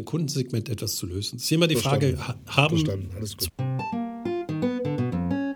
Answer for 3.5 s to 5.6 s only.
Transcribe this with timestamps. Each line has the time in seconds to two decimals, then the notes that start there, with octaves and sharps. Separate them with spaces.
3.59 C3
3.79 A5
3.92 A#3
4.25 F4
4.49 D#3
4.62 B3
4.85 D3
4.98 B2
5.12 F2
5.31 C#4